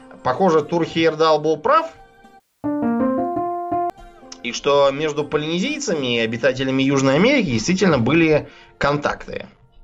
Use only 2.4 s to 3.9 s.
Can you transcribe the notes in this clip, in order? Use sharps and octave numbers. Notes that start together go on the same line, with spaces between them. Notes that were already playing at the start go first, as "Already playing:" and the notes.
D4
A#3
C4
F4
F4
F4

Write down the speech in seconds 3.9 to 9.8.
и что между полинезийцами и обитателями Южной Америки действительно были контакты.